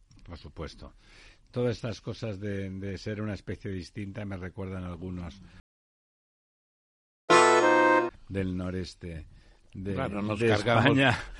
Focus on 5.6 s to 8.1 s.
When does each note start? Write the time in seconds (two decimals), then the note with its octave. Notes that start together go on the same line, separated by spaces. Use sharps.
7.30 B2 F4 A4 B4 E5
7.62 D#4 C5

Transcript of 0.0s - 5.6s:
Por supuesto. Todas estas cosas de, de ser una especie distinta me recuerdan a algunos